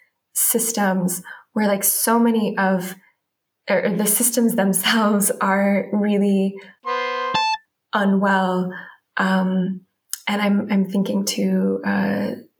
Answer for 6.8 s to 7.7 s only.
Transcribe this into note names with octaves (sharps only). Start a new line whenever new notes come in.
B3 C5 C6
A5